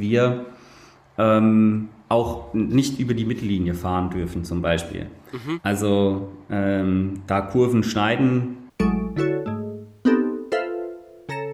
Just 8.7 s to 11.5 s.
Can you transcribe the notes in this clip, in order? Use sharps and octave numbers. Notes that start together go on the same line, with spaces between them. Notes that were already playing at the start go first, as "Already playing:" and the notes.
A1 F#3 G#3 A4 C#6 D7
D3 E4 F#4 A4 C#5
G#2 A3
B3 C4 D#4 G4 A4
F4 A4 B4 C5 E5 F5
C#3 A4 A#5 A#6 C#7 E7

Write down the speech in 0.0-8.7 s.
wir ähm, auch nicht über die Mittellinie fahren dürfen zum Beispiel. Mhm. Also ähm, da Kurven schneiden